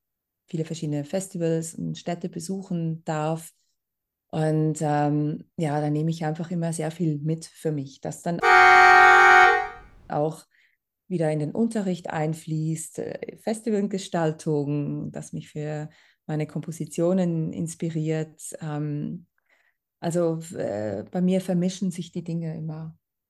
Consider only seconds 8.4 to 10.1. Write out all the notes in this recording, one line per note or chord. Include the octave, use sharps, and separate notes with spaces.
F#4 G#4 A#4 F#5 G5 D6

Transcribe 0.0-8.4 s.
viele verschiedene Festivals und Städte besuchen darf. Und ähm, ja, da nehme ich einfach immer sehr viel mit für mich, das dann